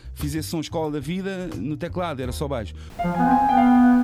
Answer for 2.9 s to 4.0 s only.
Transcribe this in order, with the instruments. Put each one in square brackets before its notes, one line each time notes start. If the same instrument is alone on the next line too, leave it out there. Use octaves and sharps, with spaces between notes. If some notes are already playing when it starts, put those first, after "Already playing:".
[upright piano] F5
[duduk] F3
[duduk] B3 [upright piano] G#5
[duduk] C4
[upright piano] G#5
[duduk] B3 [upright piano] G5
[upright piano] F5
G5